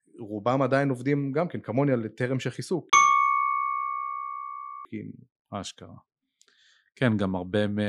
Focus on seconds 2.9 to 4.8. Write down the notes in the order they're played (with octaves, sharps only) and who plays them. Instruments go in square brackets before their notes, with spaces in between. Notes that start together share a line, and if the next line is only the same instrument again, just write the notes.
[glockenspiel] C#6 D6 C#7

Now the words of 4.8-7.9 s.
כי... אשכרה. כן, גם הרבה